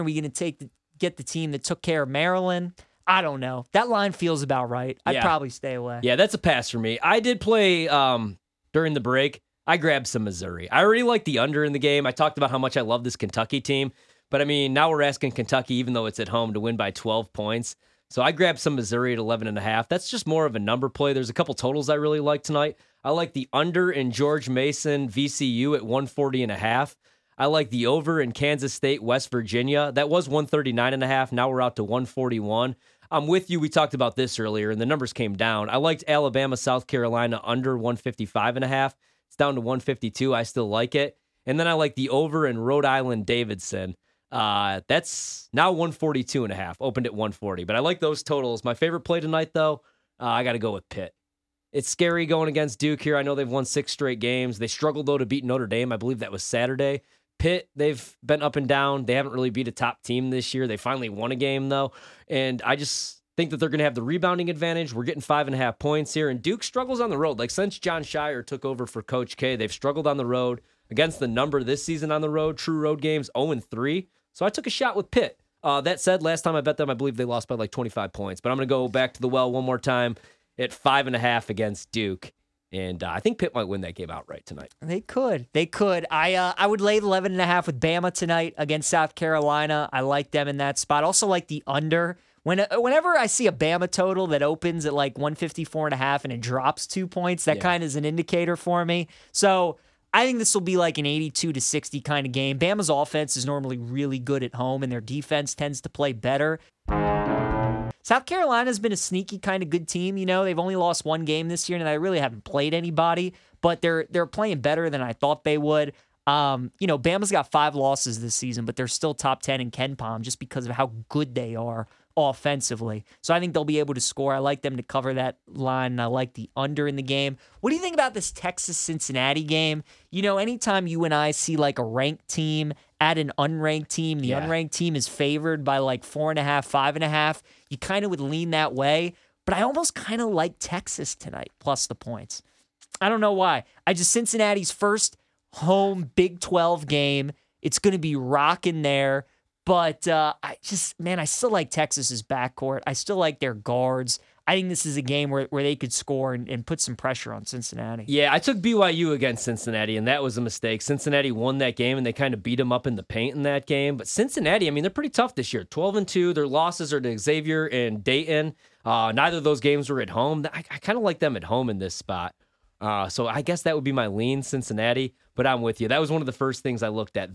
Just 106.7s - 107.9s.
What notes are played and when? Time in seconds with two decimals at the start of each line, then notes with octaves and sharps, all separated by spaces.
106.88 G#2 D#3
107.07 D3
107.25 A2 C#3
107.38 B2
107.51 B2
107.63 A#2